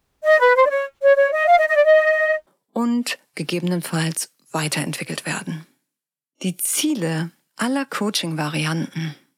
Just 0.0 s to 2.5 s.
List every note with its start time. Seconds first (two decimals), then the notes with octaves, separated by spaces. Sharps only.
0.24 D#5
0.39 B4
0.55 C5
0.66 D5
0.70 C#5
1.01 C#5
1.16 C#5
1.32 D#5
1.47 F5
1.58 D#5
1.68 D#5
1.76 D5
1.84 D#5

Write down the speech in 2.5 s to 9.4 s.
und gegebenenfalls weiterentwickelt werden. Die Ziele aller Coaching-Varianten